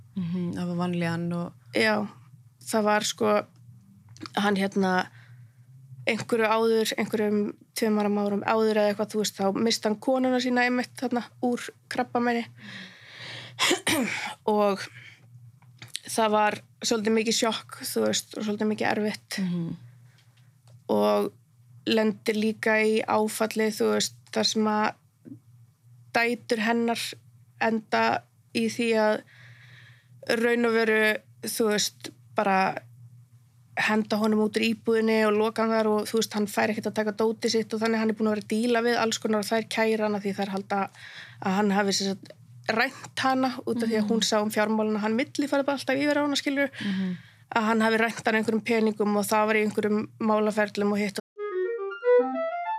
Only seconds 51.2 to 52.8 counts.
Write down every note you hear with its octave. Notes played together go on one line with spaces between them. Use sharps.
G#4
F#4
A#4
G4
F6
B4
C4
E5
F5
A5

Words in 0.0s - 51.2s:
Mm það var vanlíðan og já, það var sko hann hérna einhverju áður, einhverjum tveimara árum áður eða eitthvað, þú veist, þá mista hann konuna sína einmitt þarna úr krabbamenni og það var svolítið mikið sjokk, þú veist, og svolítið mikið erfitt. Og lendir líka í áfalli, þú veist, þar sem að dætur hennar enda í því að raun og veru, þú veist, bara henda honum út í íbúðinni og loka hann þar og þú veist, hann fær ekkert að taka dóti sitt og þannig hann er búin að vera að díla við alls konar og þær kæra hana því þær halda að hann hafi sagt rænt hana út af því að hún sá um fjármáluna hann milli farið bara alltaf yfir á hana skilur að hann hafi rænt hana einhverjum peningum og það var í einhverjum málaferlum og hitt